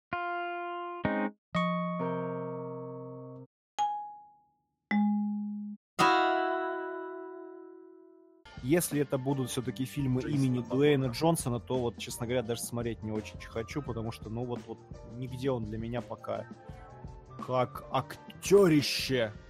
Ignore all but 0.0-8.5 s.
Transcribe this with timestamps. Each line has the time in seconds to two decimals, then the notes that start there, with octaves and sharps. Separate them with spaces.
0.13 F4
1.05 G#3 C4 C#4 D#4
1.55 F3 D#5 C#6
1.99 C3 A#4 G6
3.79 G#5
4.91 G#3
5.99 E4 F#4 D#5 F5